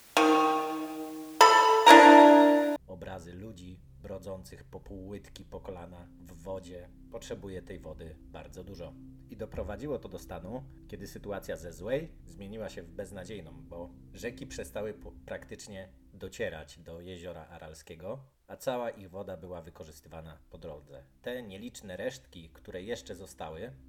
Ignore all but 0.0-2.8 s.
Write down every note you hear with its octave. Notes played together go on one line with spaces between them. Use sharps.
D#3
A4 B5
D4 E4 A#4 A#5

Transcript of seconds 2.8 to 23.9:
obrazy ludzi brodzących po pół łydki po kolana w wodzie, potrzebuje tej wody bardzo dużo. I doprowadziło to do stanu, kiedy sytuacja ze złej zmieniła się w beznadziejną, bo rzeki przestały praktycznie docierać do jeziora Aralskiego, a cała ich woda była wykorzystywana po drodze. Te nieliczne resztki, które jeszcze zostały,